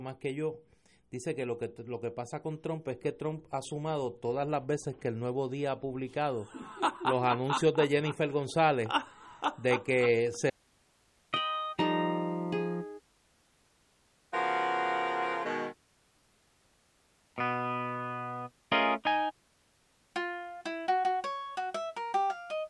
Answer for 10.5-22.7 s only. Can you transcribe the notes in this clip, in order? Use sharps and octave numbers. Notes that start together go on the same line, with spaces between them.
D#5 G5 B5
F3 G3 D#4 A4 A#5
G#4
C#3 F3 B3 F4 F#4 A#4
B2 D#3 G#3
B2 B3
A3 C#4 F4 G#4 A#4 D#5
D#4 G#5
F4
E4
F#4
F#4
C#5
F#4
E5
A#4
G4
F5
D#5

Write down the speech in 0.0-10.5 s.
más que yo, dice que lo que lo que pasa con Trump es que Trump ha sumado todas las veces que el Nuevo Día ha publicado los anuncios de Jennifer González de que se